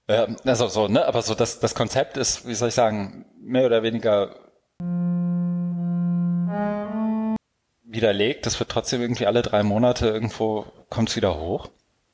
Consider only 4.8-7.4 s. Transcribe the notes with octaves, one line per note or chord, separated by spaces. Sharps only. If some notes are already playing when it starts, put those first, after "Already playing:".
Already playing: F3
F3
G#3
A3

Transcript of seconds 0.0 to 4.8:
Ähm, also so, ne? Aber so das, das Konzept ist, wie soll ich sagen, mehr oder weniger